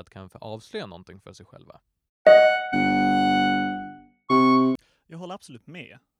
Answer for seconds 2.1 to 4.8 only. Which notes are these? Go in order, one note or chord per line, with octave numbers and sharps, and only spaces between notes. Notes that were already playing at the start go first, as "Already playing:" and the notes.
D#5 F#5
G1 F#5
C3 C#6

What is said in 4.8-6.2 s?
Jag håller absolut med.